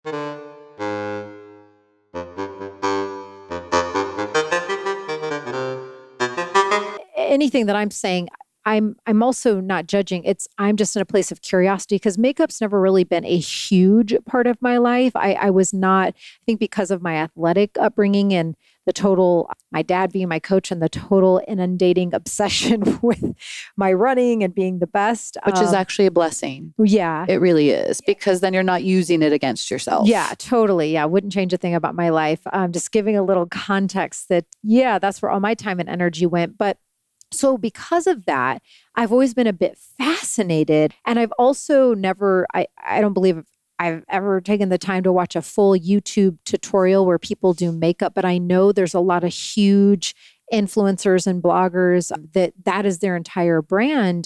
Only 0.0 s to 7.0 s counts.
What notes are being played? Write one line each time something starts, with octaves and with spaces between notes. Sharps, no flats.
D#3
D3
G#2
F2
G2
G2
G2
F2
F2
G2
G#2
D#3
F3
G3
G3
D#3
D#3
D3
B2
C3
B2
F3
G3
G#3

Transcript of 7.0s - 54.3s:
anything that I'm saying, I'm I'm also not judging. It's I'm just in a place of curiosity because makeup's never really been a huge part of my life. I, I was not, I think because of my athletic upbringing and the total, my dad being my coach, and the total inundating obsession with my running and being the best. Which is Um, actually a blessing. yeah. It really is because then you're not using it against yourself. Yeah, totally. Yeah, wouldn't change a thing about my life. Um, just giving a little context that, yeah, that's where all my time and energy went. But so because of that, I've always been a bit fascinated. And I've also never, I, I don't believe I've ever taken the time to watch a full YouTube tutorial where people do makeup, but I know there's a lot of huge influencers and bloggers that that is their entire brand.